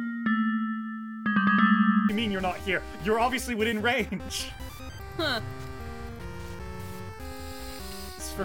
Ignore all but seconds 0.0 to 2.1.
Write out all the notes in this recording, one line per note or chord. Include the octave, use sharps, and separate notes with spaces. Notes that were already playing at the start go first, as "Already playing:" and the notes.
Already playing: A#3
A3
G#3
G3
G#3
A3